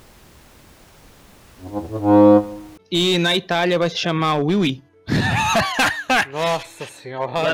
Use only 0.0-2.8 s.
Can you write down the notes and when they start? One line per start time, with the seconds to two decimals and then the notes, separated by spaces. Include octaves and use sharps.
1.60 F#2
1.69 G#2
1.79 E2
1.88 A2
1.98 G#2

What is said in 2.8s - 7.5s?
E na Itália vai se chamar Wii Wii. nossa senhora.